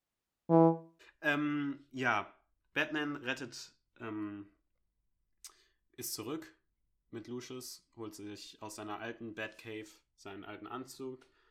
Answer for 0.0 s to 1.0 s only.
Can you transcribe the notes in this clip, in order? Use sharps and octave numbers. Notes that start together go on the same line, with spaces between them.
E3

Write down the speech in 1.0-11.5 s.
Ähm, ja, Batman rettet, ähm, ist zurück mit Lucius, holt sich aus seiner alten Batcave seinen alten Anzug